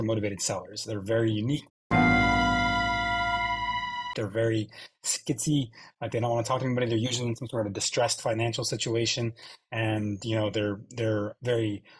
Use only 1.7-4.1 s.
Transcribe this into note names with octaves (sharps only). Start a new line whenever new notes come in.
A1 G2 A#2 E3 B3 F5 F#5 B5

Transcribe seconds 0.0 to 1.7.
motivated sellers. They're very unique.